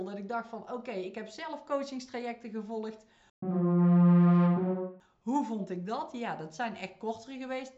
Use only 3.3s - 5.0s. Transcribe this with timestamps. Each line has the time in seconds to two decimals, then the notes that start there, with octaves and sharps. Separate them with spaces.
3.42 F#3
3.50 F3
4.56 F#3